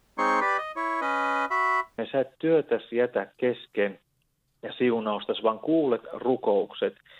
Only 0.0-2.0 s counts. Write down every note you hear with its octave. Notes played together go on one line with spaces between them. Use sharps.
G#3 C4 D#4 C#5 C6 C#6
G4 B4 D5 B5
D#5
E4 C#5
C#4 B4 D#5
F#4 E5 B5